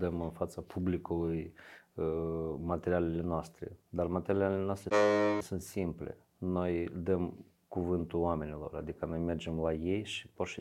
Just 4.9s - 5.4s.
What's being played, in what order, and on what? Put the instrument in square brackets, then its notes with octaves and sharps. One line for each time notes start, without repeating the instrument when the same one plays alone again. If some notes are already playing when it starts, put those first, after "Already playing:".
[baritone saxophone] G#2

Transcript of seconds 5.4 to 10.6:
sunt simple. Noi dăm cuvântul oamenilor, adică noi mergem la ei și pur și